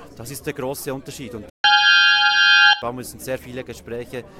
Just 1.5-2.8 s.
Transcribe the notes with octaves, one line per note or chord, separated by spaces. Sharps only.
G#5 F6 G6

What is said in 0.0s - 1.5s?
Das ist der große Unterschied und